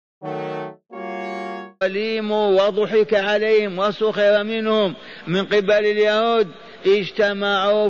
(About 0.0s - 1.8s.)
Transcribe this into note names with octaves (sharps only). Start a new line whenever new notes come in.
D#3 F#3 A3
G3 A#3 C#4 F4 F#4 C#5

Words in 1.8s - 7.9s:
وليموا وضحك عليهم وسخر منهم من قبل اليهود اجتمعوا